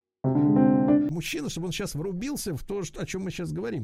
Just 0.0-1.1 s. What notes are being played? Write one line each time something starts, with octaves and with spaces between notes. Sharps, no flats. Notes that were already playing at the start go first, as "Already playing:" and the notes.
C3
D3
G#3
C4
D4